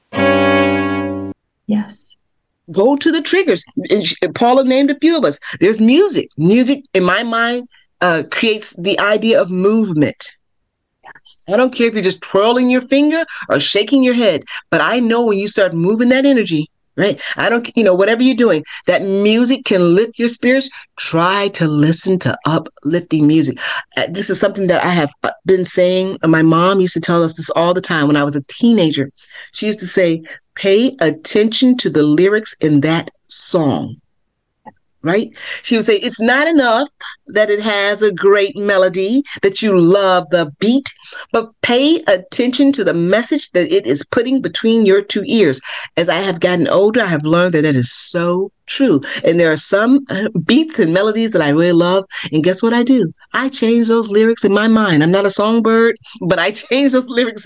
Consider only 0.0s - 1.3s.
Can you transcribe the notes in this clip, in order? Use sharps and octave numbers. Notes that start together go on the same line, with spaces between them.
G2 C#4 C#5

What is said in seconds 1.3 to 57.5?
Yes go to the triggers. And Paula named a few of us. There's music. Music, in my mind, uh, creates the idea of movement. Yes. I don't care if you're just twirling your finger or shaking your head, but I know when you start moving that energy, right? I don't, you know, whatever you're doing, that music can lift your spirits. Try to listen to uplifting music. Uh, this is something that I have uh, been saying. My mom used to tell us this all the time when I was a teenager. She used to say, pay attention to the lyrics in that song right? She would say, It's not enough that it has a great melody, that you love the beat, but pay attention to the message that it is putting between your two ears. As I have gotten older, I have learned that that is so true. And there are some uh, beats and melodies that I really love. And guess what I do? I change those lyrics in my mind. I'm not a songbird, but I change those lyrics